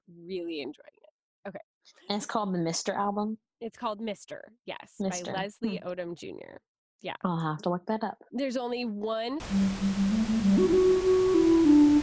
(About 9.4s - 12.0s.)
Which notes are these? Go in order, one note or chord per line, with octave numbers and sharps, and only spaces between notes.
G3
G3
G3
A3
A3
G3
F#4
E4
F#4
F#4
E4
D4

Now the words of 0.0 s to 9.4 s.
really enjoying it. Okay. And it's called the Mister album. It's called Mr. Yes, Mr.. by Leslie Odom Jr. Yeah. I'll have to look that up. There's only one